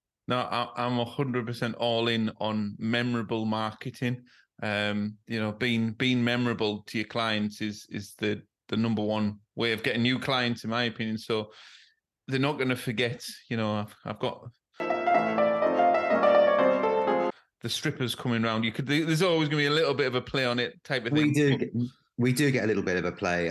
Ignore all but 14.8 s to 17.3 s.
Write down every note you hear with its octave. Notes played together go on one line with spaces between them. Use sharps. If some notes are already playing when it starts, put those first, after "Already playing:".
Already playing: F3 A#3 D#4 E5
E5
F5
A2 E3 A3 E5
D5
F3 A3 C4 D#4 D#5
F5
E5
A#2 G3 A#3 C#4 D#5
D5
D5
C#5
B2 G3 C4 C5
A4
F3 G#3 C4 G#4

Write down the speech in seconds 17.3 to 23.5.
the strippers coming round. You could. There's always going to be a little bit of a play on it type of thing. We do. Get, we do get a little bit of a play.